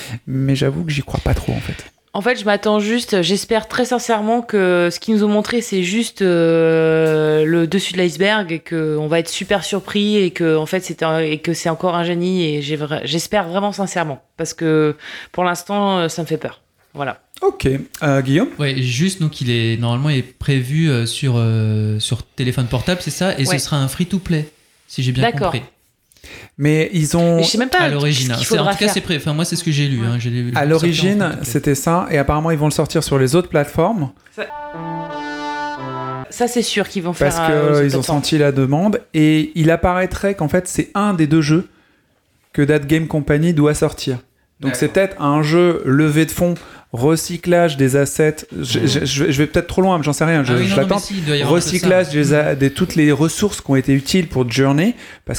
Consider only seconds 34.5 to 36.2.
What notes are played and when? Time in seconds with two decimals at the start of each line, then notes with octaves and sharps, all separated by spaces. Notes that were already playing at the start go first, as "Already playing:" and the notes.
Already playing: D4
34.74 E3
35.08 D3 D4
35.77 C3 E4